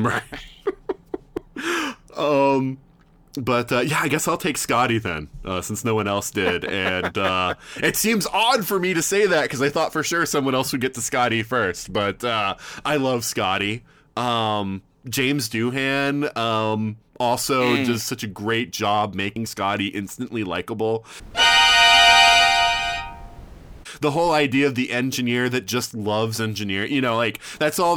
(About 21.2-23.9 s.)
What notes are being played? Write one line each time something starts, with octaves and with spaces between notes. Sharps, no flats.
F5 G5 A#5 D#6 F#6